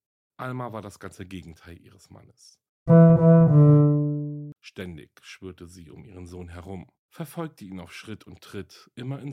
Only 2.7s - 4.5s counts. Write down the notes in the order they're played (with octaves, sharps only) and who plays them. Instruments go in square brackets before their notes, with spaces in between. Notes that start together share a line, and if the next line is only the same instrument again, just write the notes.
[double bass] E3
E3
D3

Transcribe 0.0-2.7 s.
Alma war das ganze Gegenteil ihres Mannes.